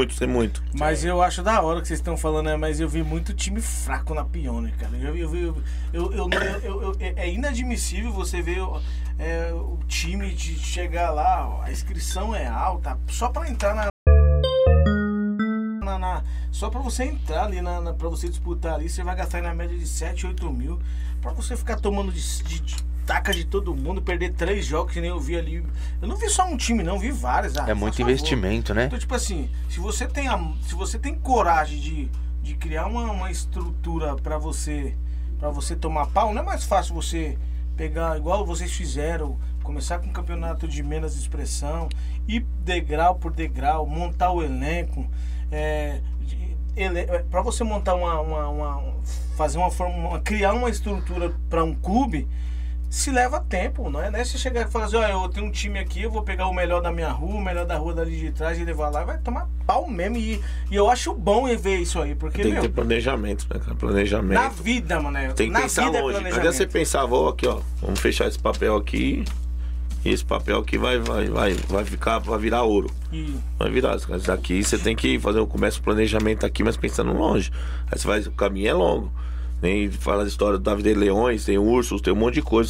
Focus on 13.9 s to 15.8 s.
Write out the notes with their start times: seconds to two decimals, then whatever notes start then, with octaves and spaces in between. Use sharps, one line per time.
14.07 D2
14.44 C5
14.66 D#2
14.86 G#3
15.39 A3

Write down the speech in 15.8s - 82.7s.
na- na- só pra você entrar ali, na, na, pra você disputar ali, você vai gastar aí na média de 7, 8 mil. Pra você ficar tomando de, de- de taca de todo mundo, perder três jogos que nem eu vi ali. Eu não vi só um time, não, vi vários. Ah, É muito faz favor. investimento, né? Então, tipo assim, se você tem, a, se você tem coragem de, de criar uma, uma estrutura pra você para você tomar pau, não é mais fácil você pegar, igual vocês fizeram, começar com um campeonato de menos expressão, ir degrau por degrau, montar o elenco. É, para você montar uma, uma, uma- fazer uma forma, criar uma estrutura para um clube, se leva tempo, não é? Não é você chegar e falar assim, ó, eu tenho um time aqui, eu vou pegar o melhor da minha rua, o melhor da rua dali de trás e levar lá, vai tomar pau mesmo. E, e eu acho bom ver isso aí, porque, Tem que meu, ter planejamento, né, cara? Planejamento. na vida, mano, é- Tem que na pensar vida é longe. Cadê planejamento. você pensar, vou aqui, ó. Vamos fechar esse papel aqui. E esse papel aqui vai, vai, vai, vai ficar, vai virar ouro. E- Vai virar. Mas Daqui você tem que fazer, o planejamento aqui, mas pensando longe. Aí você vai, o caminho é longo. Nem fala da história do David Leões, tem ursos, tem um monte de coisa.